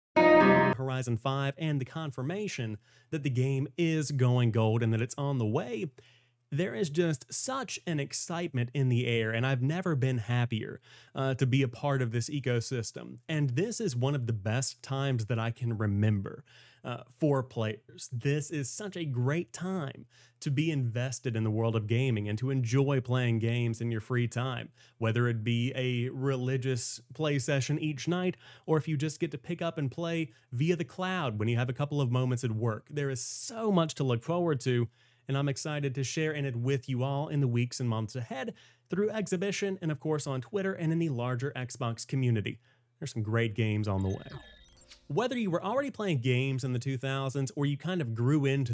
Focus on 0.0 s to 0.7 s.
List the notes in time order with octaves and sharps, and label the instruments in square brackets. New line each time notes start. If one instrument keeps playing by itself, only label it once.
[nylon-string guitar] F3 F4 [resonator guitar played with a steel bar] D#4
[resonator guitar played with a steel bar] C3 [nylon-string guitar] G3 G4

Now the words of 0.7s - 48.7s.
Horizon 5, and the confirmation that the game is going gold and that it's on the way, there is just such an excitement in the air, and I've never been happier uh, to be a part of this ecosystem. And this is one of the best times that I can remember uh, for players. This is such a great time to be invested in the world of gaming and to enjoy playing games in your free time, whether it be a religious play session each night or if you just get to pick up and play via the cloud when you have a couple of moments at work. There is so much to look forward to and I'm excited to share in it with you all in the weeks and months ahead through exhibition and, of course, on Twitter and in the larger Xbox community. There's some great games on the way. Whether you were already playing games in the 2000s or you kind of grew into